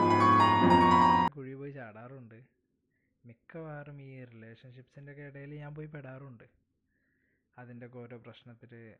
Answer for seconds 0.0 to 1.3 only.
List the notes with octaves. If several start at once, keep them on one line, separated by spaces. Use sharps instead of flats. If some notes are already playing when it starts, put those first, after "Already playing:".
Already playing: G#2 F3 B3 B5
B5
C#6
A#5
F2 F3 B3
A#5
C#6
B5
A#5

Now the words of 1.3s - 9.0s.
കുഴി പോയി ചാടാറുണ്ട്. മിക്കവാറും ഈ റിലേഷൻഷിപ്സിന്റെ ഒക്കെ ഇടയിൽ ഞാൻ പോയി പെടാറുണ്ട്. അതിന്റെ ഒക്കെ ഓരോ പ്രശ്നത്തിൽ